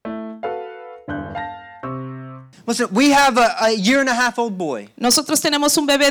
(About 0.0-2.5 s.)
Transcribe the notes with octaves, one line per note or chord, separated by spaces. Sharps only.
A3 E4
F#4 A4 B4 F5
E1 D2 G2 F#6 G6
F5 A5 A#6
C3 C#6 E6